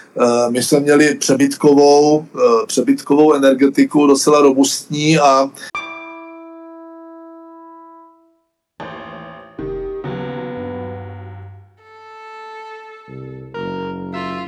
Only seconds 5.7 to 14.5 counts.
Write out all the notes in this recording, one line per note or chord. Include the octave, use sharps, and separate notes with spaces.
E4 D6
A1 D#2 C5
F1 D#3 G4
D#2 C#3 F#3 B3
G2
A4
C2
F#1 A#4
F4 E5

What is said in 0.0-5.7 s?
Eh, my jsme měli přebytkovou, eh, přebytkovou energetiku, docela robustní a